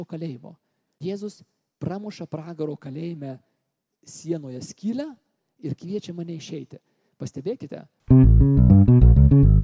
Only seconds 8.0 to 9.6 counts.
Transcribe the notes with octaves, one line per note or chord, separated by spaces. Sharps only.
C3
A1
C#3
B1
G2
B2
A#1
C#2
C#3
G#1